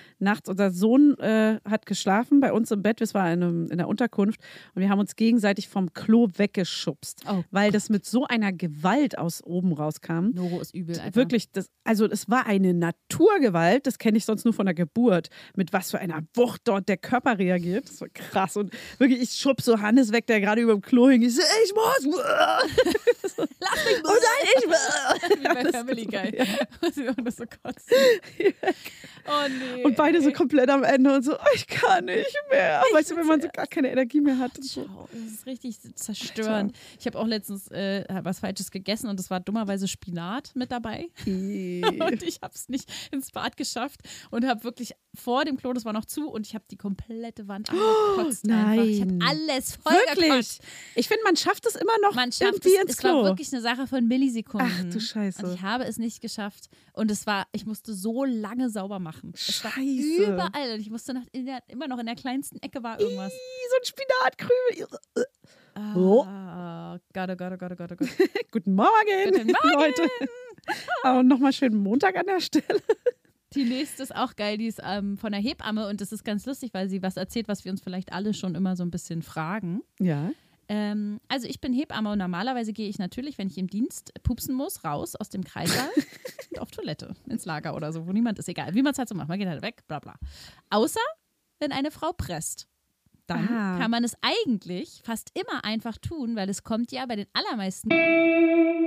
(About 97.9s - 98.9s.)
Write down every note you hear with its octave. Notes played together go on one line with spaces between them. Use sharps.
E4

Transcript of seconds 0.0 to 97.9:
nachts, unser Sohn äh, hat geschlafen bei uns im Bett, wir waren in, einem, in der Unterkunft und wir haben uns gegenseitig vom Klo weggeschubst, Oh weil das mit so einer Gewalt aus oben rauskam. Noro ist übel, Alter. Wirklich, das, also es war eine Naturgewalt, das kenne ich sonst nur von der Geburt, mit was für einer Wucht dort der Körper reagiert. Das war krass. Und wirklich, ich schub so Hannes weg, der gerade über dem Klo hing. Ich so, ich muss. Lass mich. Oh nein, ich. Wie bei Family Guy. ja. Sie immer so kotzen. Oh nee. Und beide so komplett am Ende und so, oh, ich kann nicht mehr. weißt du, wenn man so gar keine Energie mehr hat. Schau, das ist richtig zerstörend. Ich habe auch letztens äh, was Falsches gegessen und es war dummerweise Spinat mit dabei. Und ich habe es nicht ins Bad geschafft und habe wirklich vor dem Klo, das war noch zu, und ich habe die komplette Wand angekotzt. einfach. Ich habe nein. alles voll Wirklich. Ich finde, man schafft es immer noch Man schafft irgendwie es. ins Es war Klo. wirklich eine Sache von Millisekunden. Ach, du Scheiße. Und ich habe es nicht geschafft. Und es war, ich musste so lange sauber machen. Es war Scheiße. überall. Und ich musste nach, in der, immer noch in der kleinsten Ecke war irgendwas. Ih, so ein Spinatkrümel. Oh. Ah, Gott, oh Gott, oh Gott, oh Gott, oh Gott. Guten Morgen, Guten Morgen. Leute. Aber nochmal schönen Montag an der Stelle. Die nächste ist auch geil, die ist ähm, von der Hebamme und das ist ganz lustig, weil sie was erzählt, was wir uns vielleicht alle schon immer so ein bisschen fragen. Ja. Ähm, also ich bin Hebamme und normalerweise gehe ich natürlich, wenn ich im Dienst pupsen muss, raus aus dem Kreissaal und auf Toilette, ins Lager oder so, wo niemand ist, egal, wie man es halt so macht, man geht halt weg, bla bla. Außer, wenn eine Frau presst. Dann Ah. kann man es eigentlich fast immer einfach tun, weil es kommt ja bei den allermeisten